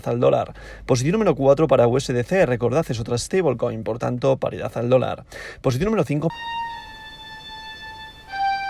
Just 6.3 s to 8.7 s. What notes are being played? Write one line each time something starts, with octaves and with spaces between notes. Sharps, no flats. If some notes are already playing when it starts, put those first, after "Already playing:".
Already playing: A#5
A5
G5